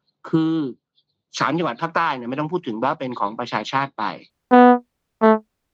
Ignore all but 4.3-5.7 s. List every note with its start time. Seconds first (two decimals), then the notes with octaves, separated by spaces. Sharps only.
4.51 B3
5.22 A3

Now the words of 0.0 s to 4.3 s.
คือสามจังหวัดภาคใต้เนี่ยไม่ต้องพูดถึงว่าเป็นของประชาชาติไป